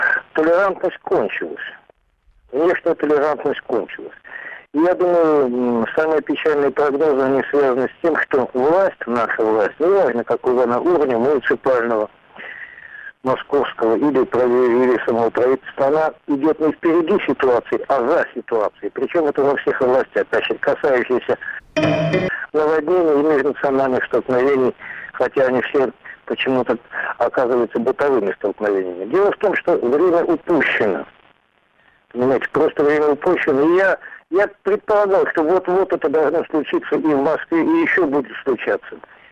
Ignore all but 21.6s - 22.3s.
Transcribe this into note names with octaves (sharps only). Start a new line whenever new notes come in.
D#4
A2 E4
F#3